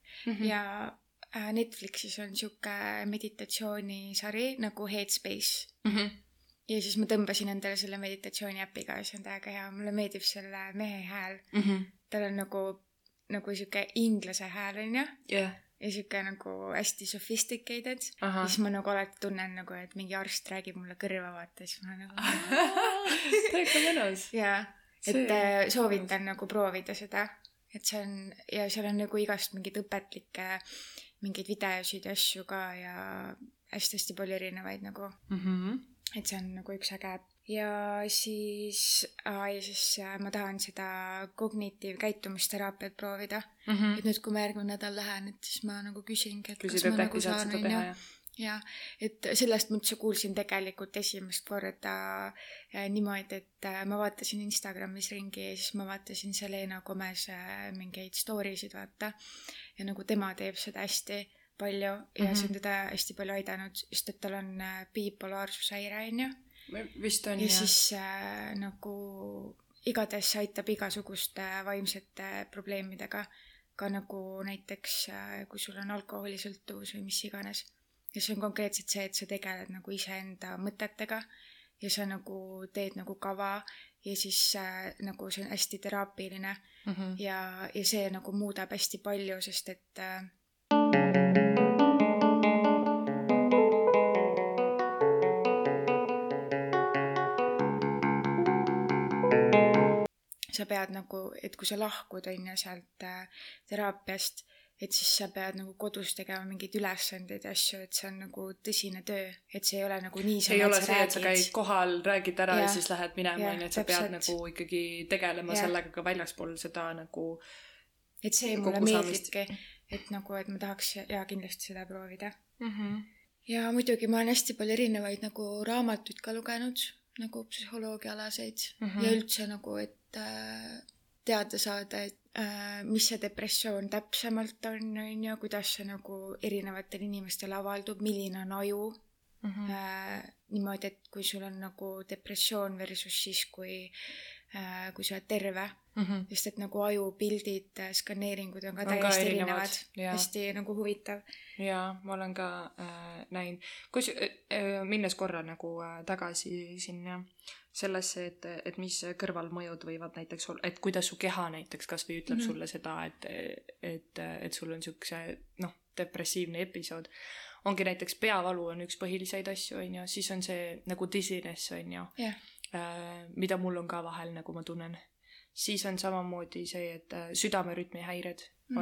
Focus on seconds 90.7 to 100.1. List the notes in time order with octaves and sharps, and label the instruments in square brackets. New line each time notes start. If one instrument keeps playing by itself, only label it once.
[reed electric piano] A3 [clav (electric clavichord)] D4
[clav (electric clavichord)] C#3 [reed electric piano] F#3
[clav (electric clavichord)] C#3 [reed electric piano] F#3
[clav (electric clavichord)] C#3 [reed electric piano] G#3
[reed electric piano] A3 [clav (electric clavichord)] B3
[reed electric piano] C#4 [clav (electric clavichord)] D4
[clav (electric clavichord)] G#3 [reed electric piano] A3
[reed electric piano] A3 [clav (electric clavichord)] D4
[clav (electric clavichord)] G#3
D4
D4
C#3
[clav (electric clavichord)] G#3 [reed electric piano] B3
[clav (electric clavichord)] G#3 [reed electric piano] B4
[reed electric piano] A4
[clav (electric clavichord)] G#3
[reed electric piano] B4
[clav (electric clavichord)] G#3
F#3
F#3
B3
F#4
[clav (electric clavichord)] C#3 [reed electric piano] A4
[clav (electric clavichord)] F#3
B3
C#3
B3
B3
C#3
C#3
[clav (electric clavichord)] F#4 [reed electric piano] G#4
[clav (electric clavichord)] C#3
F#4
B3
C#2
C#2
C#2
C#2
[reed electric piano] F4
[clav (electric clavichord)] C#2 [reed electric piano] F#4
[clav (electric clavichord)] C#2
C#2
C#2
[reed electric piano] B4
[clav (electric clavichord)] B2 [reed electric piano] A4
[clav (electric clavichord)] G#3
C#2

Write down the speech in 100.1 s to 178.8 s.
sa pead nagu, et kui sa lahkud, on ju, sealt äh, teraapiast, et siis sa pead nagu kodus tegema mingeid ülesandeid ja asju, et see on nagu tõsine töö, et see ei ole nagu niisama. ei ole see, et sa käid kohal, räägid ära ja, ja siis lähed minema, on ju, et sa pead nagu ikkagi tegelema ja. sellega ka väljaspool seda nagu. et see mulle meeldibki, et nagu, et ma tahaks ja kindlasti seda proovida mm. -hmm. ja muidugi ma olen hästi palju erinevaid nagu raamatuid ka lugenud, nagu psühholoogiaalaseid mm -hmm. ja üldse nagu, et äh, teada saada, et mis see depressioon täpsemalt on, on ju, kuidas see nagu erinevatel inimestel avaldub, milline on aju mm. -hmm. Äh, niimoodi, et kui sul on nagu depressioon versus siis, kui äh,, kui sa oled terve mm. -hmm. sest et nagu ajupildid, äh, skaneeringud on ka on täiesti ka erinevad, erinevad., hästi nagu huvitav. jaa, ma olen ka äh, näinud, kus äh,, minnes korra nagu äh, tagasi sinna äh, sellesse, et, et mis kõrvalmõjud võivad näiteks olla, et kuidas su keha näiteks kasvõi ütleb mm -hmm. sulle seda, et, et, et sul on niisuguse noh, depressiivne episood. ongi näiteks peavalu on üks põhilised asju, on ju, siis on see nagu dizziness, on ju yeah.. Äh, mida mul on ka vahel, nagu ma tunnen. siis on samamoodi see, et äh, südamerütmi häired mm -hmm.